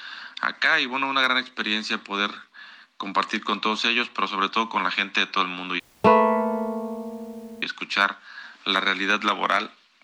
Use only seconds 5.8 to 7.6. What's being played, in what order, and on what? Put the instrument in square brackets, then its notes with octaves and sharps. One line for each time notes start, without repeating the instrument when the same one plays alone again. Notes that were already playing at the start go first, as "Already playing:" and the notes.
[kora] A3 A#3 B4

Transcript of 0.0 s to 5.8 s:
acá, y bueno, una gran experiencia poder compartir con todos ellos, pero sobre todo con la gente de todo el mundo y